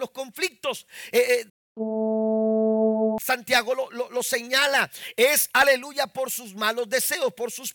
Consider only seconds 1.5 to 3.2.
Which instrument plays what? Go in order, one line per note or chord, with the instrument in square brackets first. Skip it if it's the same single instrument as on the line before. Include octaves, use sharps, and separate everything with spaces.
[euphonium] A3